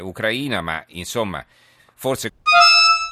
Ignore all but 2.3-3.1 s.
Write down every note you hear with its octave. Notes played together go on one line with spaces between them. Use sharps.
D#6
F5
E6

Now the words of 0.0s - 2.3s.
Ucraina, ma insomma forse